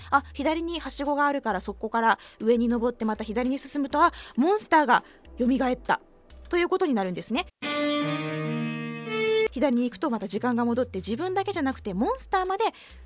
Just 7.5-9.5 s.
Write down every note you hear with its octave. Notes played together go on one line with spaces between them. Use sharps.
D4
D#3
A#3
A4